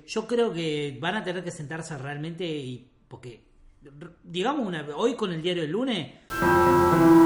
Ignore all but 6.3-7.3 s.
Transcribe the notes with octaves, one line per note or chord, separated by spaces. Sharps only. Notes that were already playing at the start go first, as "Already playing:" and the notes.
Already playing: E6 G6
F2
F2
E3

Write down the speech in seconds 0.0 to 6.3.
Yo creo que van a tener que sentarse realmente y, porque, digamos, una, hoy con el diario del lunes,